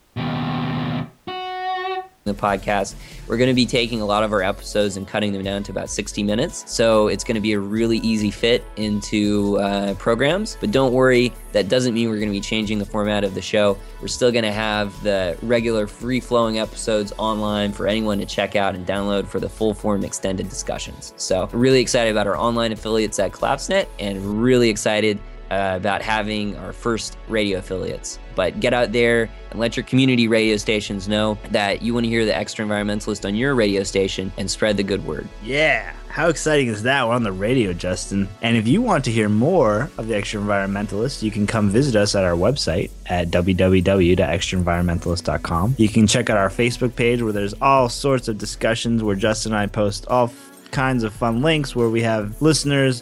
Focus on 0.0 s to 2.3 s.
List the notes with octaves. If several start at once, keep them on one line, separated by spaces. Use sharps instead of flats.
D#2 B2
F#4